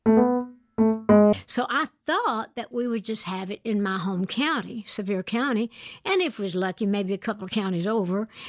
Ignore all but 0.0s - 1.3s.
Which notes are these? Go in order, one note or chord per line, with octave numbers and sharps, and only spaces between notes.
A3
B3
A3
G#3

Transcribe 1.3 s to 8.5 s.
So I thought that we would just have it in my home county, Sevier County, and if we was lucky, maybe a couple of counties over.